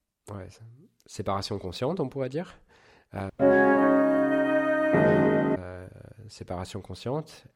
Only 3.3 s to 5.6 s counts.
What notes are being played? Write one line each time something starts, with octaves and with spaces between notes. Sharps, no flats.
C#3 G#3 C#4 F#4 C#5
D#4 D#5
F#1 F#2 D#3 G#3 C#4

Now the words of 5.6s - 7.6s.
Séparation consciente.